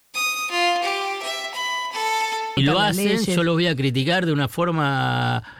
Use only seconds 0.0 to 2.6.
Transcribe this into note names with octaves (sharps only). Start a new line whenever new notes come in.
D#6
F4
G4
E5
B5
A4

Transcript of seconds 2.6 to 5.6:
votar lo las hacen, leyes. yo los voy a criticar de una forma